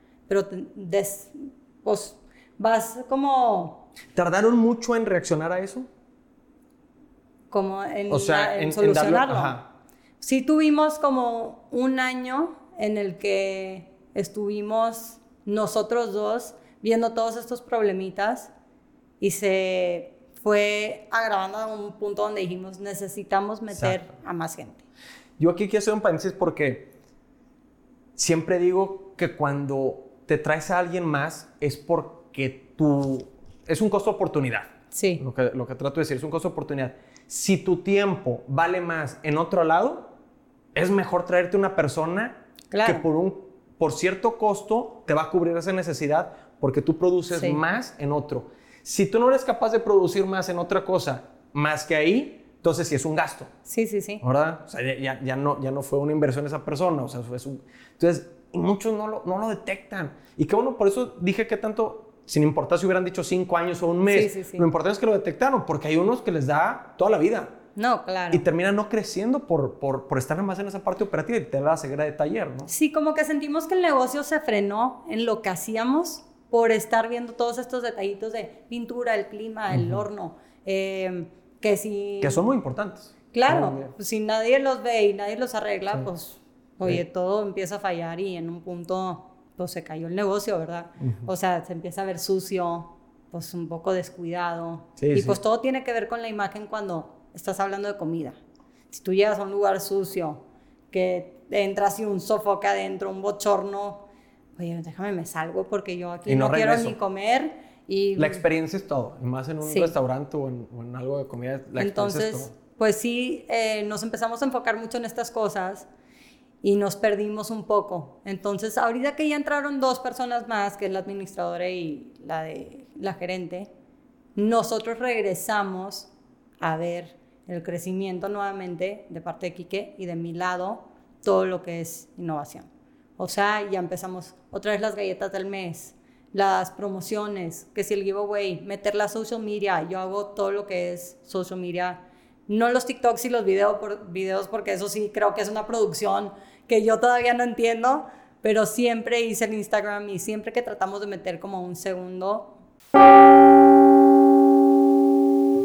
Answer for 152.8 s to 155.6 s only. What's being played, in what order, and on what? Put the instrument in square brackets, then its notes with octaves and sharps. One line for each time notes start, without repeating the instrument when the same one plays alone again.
[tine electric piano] C#4 G4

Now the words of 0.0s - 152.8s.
pero pues vas como... ¿Tardaron mucho en reaccionar a eso? Como en, solucionarlo. sí tuvimos como un año en el que estuvimos nosotros dos viendo todos estos problemitas y se fue agravando a un punto donde dijimos necesitamos meter a más gente. Yo aquí quiero hacer un paréntesis porque siempre digo que cuando te traes a alguien más es porque tú... Es un costo de oportunidad. Sí. Lo que, lo que trato de decir es un costo oportunidad. Si tu tiempo vale más en otro lado, es mejor traerte una persona que por, un, por cierto costo te va a cubrir esa necesidad porque tú produces más en otro. Si tú no eres capaz de producir más en otra cosa más que ahí, entonces sí es un gasto. Sí, sí, sí. ¿Verdad? O sea, ya, ya, no, ya no fue una inversión esa persona, o sea, fue un... Entonces, muchos no lo, no lo detectan. Y que bueno, por eso dije que tanto, sin importar si hubieran dicho cinco años o un mes, sí, sí, sí. lo importante es que lo detectaron, porque hay unos que les da toda la vida. No, claro. Y terminan no creciendo por, por, por estar más en esa parte operativa y tener la ceguera de taller, ¿no? Sí, como que sentimos que el negocio se frenó en lo que hacíamos por estar viendo todos estos detallitos de pintura, el clima, el horno. Eh, que si... Que son muy importantes. Claro, si nadie los ve y nadie los arregla, pues, oye, todo empieza a fallar y en un punto, pues se cayó el negocio, ¿verdad? O sea, se empieza a ver sucio, pues un poco descuidado. y pues todo tiene que ver con la imagen cuando estás hablando de comida. Si tú llegas a un lugar sucio, que entras y un sofá adentro, un bochorno, oye, déjame me salgo porque yo aquí no, quiero ni comer la experiencia es todo, más en un restaurante o en, algo de comida, la Entonces, experiencia es todo. pues sí, eh, nos empezamos a enfocar mucho en estas cosas y nos perdimos un poco. Entonces, ahorita que ya entraron dos personas más, que es la administradora y la de la gerente, nosotros regresamos a ver el crecimiento nuevamente de parte de Quique y de mi lado todo lo que es innovación. O sea, ya empezamos otra vez las galletas del mes, las promociones, que si el giveaway, meter la social media, yo hago todo lo que es social media, no los TikToks y los video videos, porque eso sí creo que es una producción que yo todavía no entiendo, pero siempre hice el Instagram y siempre que tratamos de meter como un segundo,